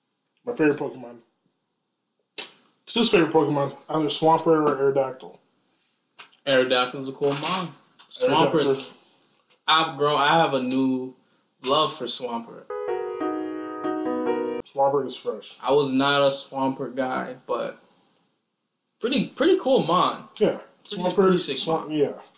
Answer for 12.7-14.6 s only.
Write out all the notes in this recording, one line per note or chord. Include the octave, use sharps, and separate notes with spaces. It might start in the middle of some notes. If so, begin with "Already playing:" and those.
Already playing: G#4 B4
F#4 A#4
D#4 F#4
D#4 F#4
B3 D#4
F#4 A#4